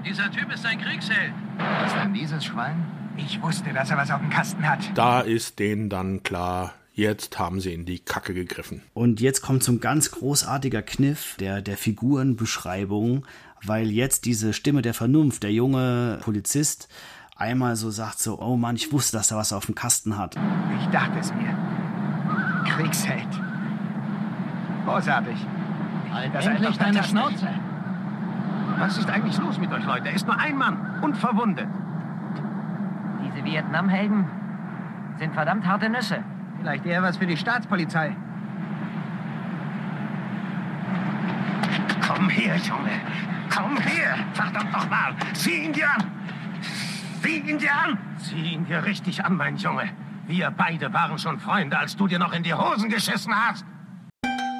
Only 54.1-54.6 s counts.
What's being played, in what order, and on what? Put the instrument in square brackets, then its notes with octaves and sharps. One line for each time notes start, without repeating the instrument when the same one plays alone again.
[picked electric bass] B3 [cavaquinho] G5
[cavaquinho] G5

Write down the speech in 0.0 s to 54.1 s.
Dieser Typ ist ein Kriegsheld. Was denn dieses Schwein? Ich wusste, dass er was auf dem Kasten hat. Da ist denen dann klar, Jetzt haben sie in die Kacke gegriffen. Und jetzt kommt so ein ganz großartiger Kniff der, der Figurenbeschreibung, weil jetzt diese Stimme der Vernunft, der junge Polizist, einmal so sagt so, oh Mann, ich wusste, dass er was auf dem Kasten hat. Ich dachte es mir. Kriegsheld. Großartig. Halt das endlich deine Schnauze. Was ist eigentlich los mit euch, Leute? Er ist nur ein Mann und verwundet. Diese Vietnam-Helden sind verdammt harte Nüsse. Vielleicht eher was für die Staatspolizei. Komm her, Junge. Komm her. Verdammt nochmal. Sieh ihn dir an. Sieh ihn dir an. Sieh ihn dir richtig an, mein Junge. Wir beide waren schon Freunde, als du dir noch in die Hosen geschissen hast.